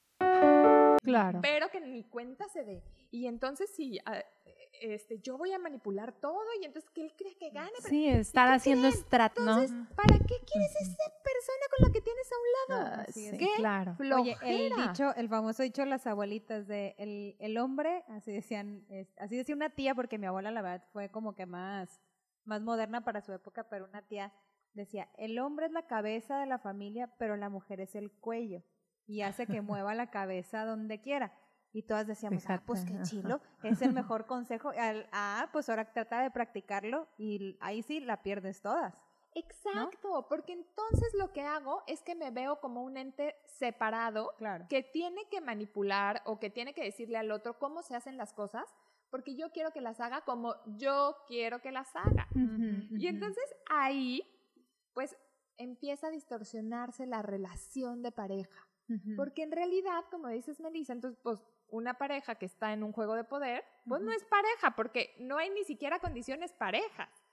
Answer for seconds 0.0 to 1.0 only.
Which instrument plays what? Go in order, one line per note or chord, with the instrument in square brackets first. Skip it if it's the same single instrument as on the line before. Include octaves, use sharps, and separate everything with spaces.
[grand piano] F#4
D4
A4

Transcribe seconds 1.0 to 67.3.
Claro. Pero que ni cuenta se dé. Y entonces sí, este, yo voy a manipular todo y entonces que él crea que gane. pero- Sí, estar haciendo strat, ¿no? Entonces, ¿para qué quieres esa persona con la que tienes a un lado? Ah, Así sí, es. ¿Qué? claro. Oye, el Flojera. dicho, el famoso dicho de las abuelitas de el, el hombre, así decían, es- así decía una tía, porque mi abuela la verdad fue como que más, más moderna para su época, pero una tía decía, el hombre es la cabeza de la familia, pero la mujer es el cuello y hace que mueva la cabeza donde quiera. Y todas decíamos, ah, Fíjate, pues qué chilo, es el mejor consejo. Al- ah, pues ahora trata de practicarlo y ahí sí la pierdes todas. Exacto, porque entonces lo que hago es que me veo como un ente separado Claro. que tiene que manipular o que tiene que decirle al otro cómo se hacen las cosas, porque yo quiero que las haga como yo quiero que las haga. Y entonces ahí, pues empieza a distorsionarse la relación de pareja. Porque en realidad, como dices Melissa, entonces, pues una pareja que está en un juego de poder, pues no es pareja, porque no hay ni siquiera condiciones parejas.